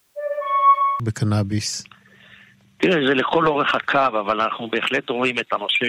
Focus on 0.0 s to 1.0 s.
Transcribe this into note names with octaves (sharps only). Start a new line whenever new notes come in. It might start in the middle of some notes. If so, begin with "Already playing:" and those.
D5
D5
C#6